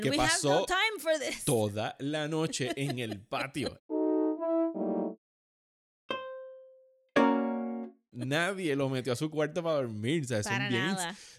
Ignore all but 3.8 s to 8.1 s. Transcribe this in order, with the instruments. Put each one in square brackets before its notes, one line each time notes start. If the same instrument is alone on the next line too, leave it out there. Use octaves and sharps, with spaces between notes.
[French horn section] D#4 F#4 A4
E4
F#3 G3 A3 A#3 D#4 E4
[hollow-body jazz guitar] C5
A#3 C#4 F#4 A#4 C#5 D5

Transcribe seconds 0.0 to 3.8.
que We pasó have no time for this. toda la noche en el patio.